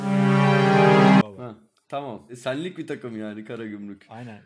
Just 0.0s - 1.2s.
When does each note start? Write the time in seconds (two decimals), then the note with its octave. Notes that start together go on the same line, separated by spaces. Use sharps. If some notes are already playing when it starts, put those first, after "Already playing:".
Already playing: C#3 G3
0.19 G5
0.49 C3 D#3 G3 G#4
0.79 G#4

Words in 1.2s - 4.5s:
baba. Ha, tamam. E, senlik bir takım yani Karagümrük. Aynen.